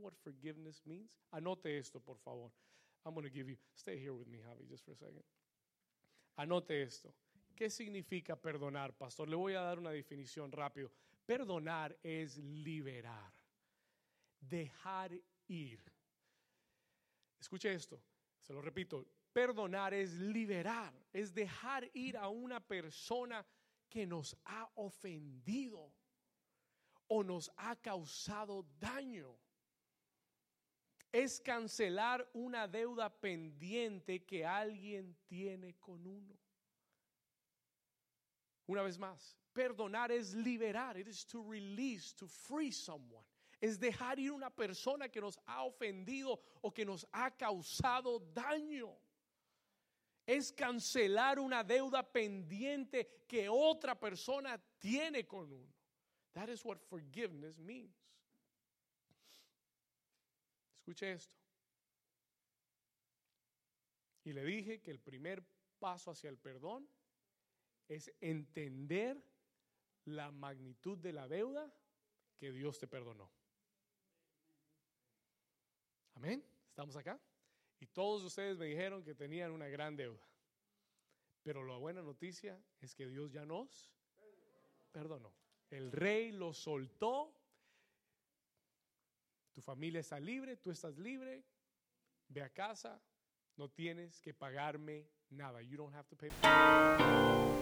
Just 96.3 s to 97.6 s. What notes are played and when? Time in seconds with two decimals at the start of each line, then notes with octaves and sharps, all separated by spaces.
96.44 D#3 C#4 D#4 A4 A#5 B5
96.99 A#2 D3 A#3 D4 G4 B4 C5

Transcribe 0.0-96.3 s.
what forgiveness means? Anote esto, por favor. I'm going to give you, stay here with me, Javi, just for a second. Anote esto. ¿Qué significa perdonar, pastor? Le voy a dar una definición rápido. Perdonar es liberar dejar ir. Escuche esto, se lo repito, perdonar es liberar, es dejar ir a una persona que nos ha ofendido o nos ha causado daño. Es cancelar una deuda pendiente que alguien tiene con uno. Una vez más, perdonar es liberar. It is to release, to free someone es dejar ir una persona que nos ha ofendido o que nos ha causado daño. Es cancelar una deuda pendiente que otra persona tiene con uno. That is what forgiveness means. Escuche esto. Y le dije que el primer paso hacia el perdón es entender la magnitud de la deuda que Dios te perdonó. Amén. ¿Estamos acá? Y todos ustedes me dijeron que tenían una gran deuda. Pero la buena noticia es que Dios ya nos perdonó. El rey lo soltó. Tu familia está libre, tú estás libre. Ve a casa, no tienes que pagarme nada. You don't have to pay